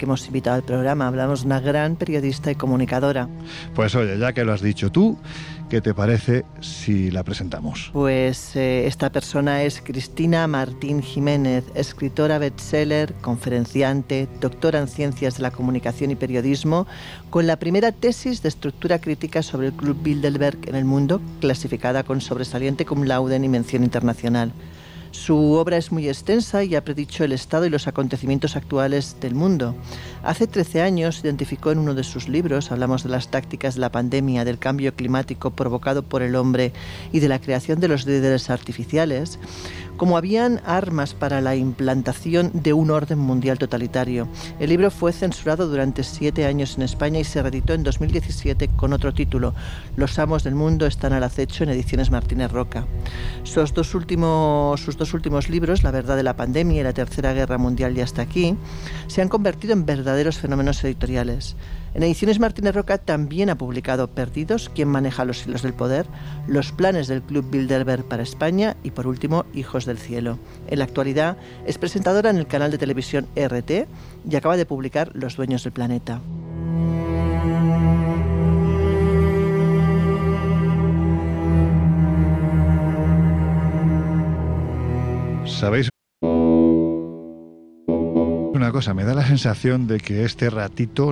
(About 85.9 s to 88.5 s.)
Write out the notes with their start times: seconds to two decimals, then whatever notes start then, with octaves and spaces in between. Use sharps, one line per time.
86.22 E2
87.88 E2
88.15 E2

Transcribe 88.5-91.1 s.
una cosa, me da la sensación de que este ratito